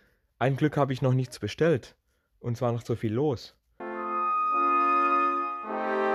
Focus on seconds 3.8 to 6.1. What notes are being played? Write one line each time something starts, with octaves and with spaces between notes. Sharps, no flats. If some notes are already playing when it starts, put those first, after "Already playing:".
Already playing: A3 C4 F4
D#6
A#3 C#4 F4
D#6
A3 C4 D#4 G4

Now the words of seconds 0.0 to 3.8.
ein Glück habe ich noch nichts bestellt. Und zwar noch so viel los.